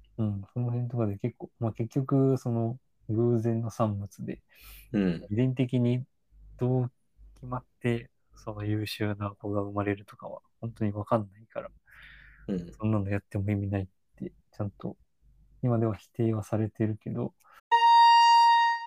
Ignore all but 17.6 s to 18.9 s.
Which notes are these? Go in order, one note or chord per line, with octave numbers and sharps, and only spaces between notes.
A#5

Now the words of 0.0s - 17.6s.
うん、その辺とかで結構、まあ結局、その偶然の産物で、う。うん。遺伝的にどう決まって、その優秀な子が生まれるとかは、本当にわかんないから、うん。そんなのやっても意味ないって、ちゃんと、今では否定はされてるけど、